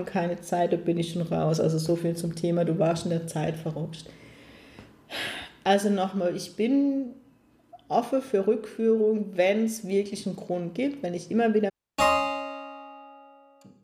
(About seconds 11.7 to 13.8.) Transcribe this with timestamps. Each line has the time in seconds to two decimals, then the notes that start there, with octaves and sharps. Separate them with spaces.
11.99 C#4 D#5 C6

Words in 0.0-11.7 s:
keine Zeit, da bin ich schon raus. Also so viel zum Thema, du warst in der Zeit verrutscht. Also nochmal, ich bin offen für Rückführung, wenn es wirklich einen Grund gibt, wenn ich immer wieder